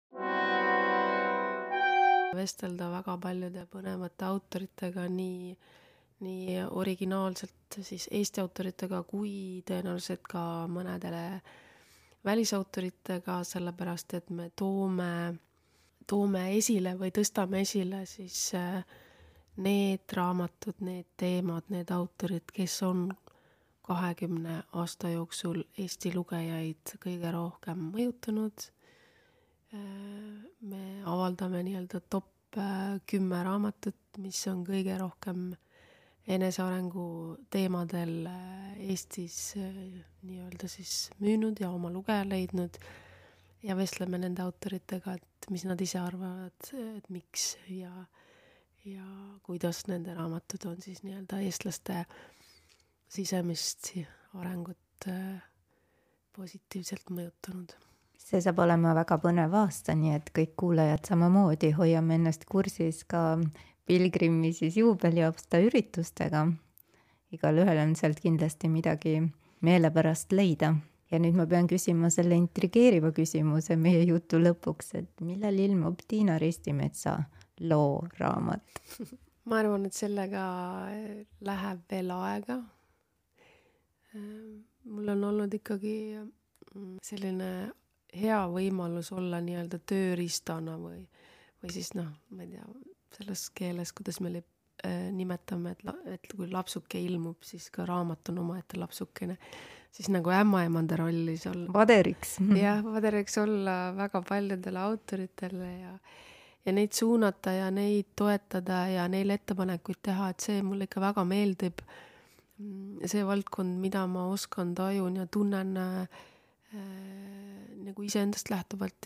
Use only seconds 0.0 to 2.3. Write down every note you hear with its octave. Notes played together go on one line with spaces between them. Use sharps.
F#3 G3 B3 C4 E4 F#4
F#4 G5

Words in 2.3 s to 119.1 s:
vestelda väga paljude põnevate autoritega, nii nii originaalselt siis Eesti autoritega kui tõenäoliselt ka mõnedele välisautoritega, sellepärast et me toome, toome esile või tõstame esile siis äh, need raamatud, need teemad, need autorid, kes on kahekümne aasta jooksul Eesti lugejaid kõige rohkem mõjutanud. Äh, me avaldame nii-öelda top äh, kümme raamatut, mis on kõige rohkem enesearengu teemadel äh, Eestis äh, nii-öelda siis müünud ja oma lugeja leidnud ja vestleme nende autoritega, et mis nad ise arvavad, et miks ja, ja kuidas nende raamatud on siis nii-öelda eestlaste sisemist arengut äh, positiivselt mõjutanud see saab olema väga põnev aasta, nii et kõik kuulajad samamoodi hoiame ennast kursis ka Pilgrimi siis juubeliaasta üritustega. igalühel on sealt kindlasti midagi meelepärast leida. ja nüüd ma pean küsima selle intrigeeriva küsimuse meie jutu lõpuks, et millal ilmub Tiina Ristimetsa looraamat ma arvan, et sellega läheb veel aega. mul on olnud ikkagi selline hea võimalus olla nii-öelda tööriistana või, või siis noh, ma ei tea, selles keeles, kuidas me äh, nimetame, et, et kui lapsuke ilmub, siis ka raamat on omaette lapsukene, siis nagu ämmaemanda rollis olla. vaderiks. jah, vaderiks olla väga paljudele autoritele ja ja neid suunata ja neid toetada ja neile ettepanekuid teha, et see mulle ikka väga meeldib. see valdkond, mida ma oskan, tajun ja tunnen äh, nagu iseendast lähtuvalt